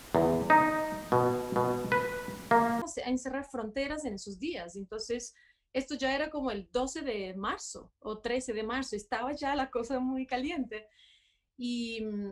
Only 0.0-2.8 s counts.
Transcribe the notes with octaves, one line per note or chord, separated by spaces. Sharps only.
E2
D#4
B2
B2
B4
A#3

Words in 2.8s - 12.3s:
a, encerrar fronteras en esos días, entonces esto ya era como el 12 de marzo o 13 de marzo, estaba ya la cosa muy caliente. Y,